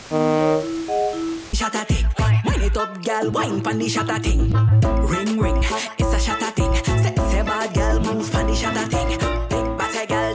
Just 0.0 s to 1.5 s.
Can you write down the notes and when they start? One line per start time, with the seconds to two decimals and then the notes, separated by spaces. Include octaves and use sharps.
0.11 D#3 B3
0.37 D#4 A#4 C#5
0.62 E4
0.88 G#4 D#5 F#5
1.13 E4